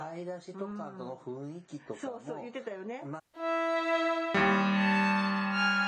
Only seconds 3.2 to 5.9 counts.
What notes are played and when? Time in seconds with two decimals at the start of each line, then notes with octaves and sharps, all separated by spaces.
3.38 E4 E5
4.34 D#2 G3
4.75 A5
5.53 G#5 F6